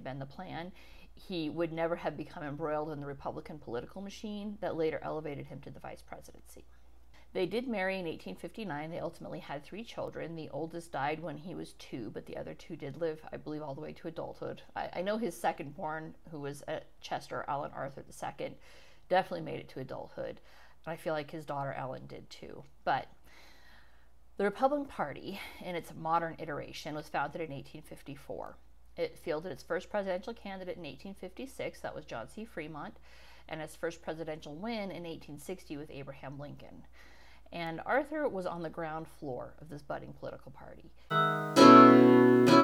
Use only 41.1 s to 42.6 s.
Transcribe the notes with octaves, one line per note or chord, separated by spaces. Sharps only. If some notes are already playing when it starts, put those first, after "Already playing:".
Already playing: D#3 G#3 D#4 E5 F#5
B2 A3 C#4 E4
F#3 C#4 E4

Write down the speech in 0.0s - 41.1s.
been the plan, he would never have become embroiled in the Republican political machine that later elevated him to the vice presidency. They did marry in 1859. They ultimately had three children. The oldest died when he was two, but the other two did live, I believe, all the way to adulthood. I, I know his second born, who was at Chester, Alan Arthur II, definitely made it to adulthood. And I feel like his daughter Ellen did too. But the Republican Party, in its modern iteration, was founded in 1854. It fielded its first presidential candidate in 1856, that was John C. Fremont, and its first presidential win in 1860 with Abraham Lincoln. And Arthur was on the ground floor of this budding political party.